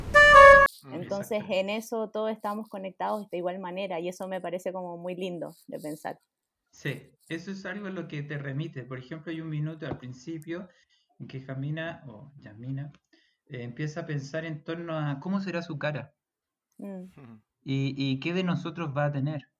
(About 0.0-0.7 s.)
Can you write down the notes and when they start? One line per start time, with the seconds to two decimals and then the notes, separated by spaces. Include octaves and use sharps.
0.15 D5
0.34 C#5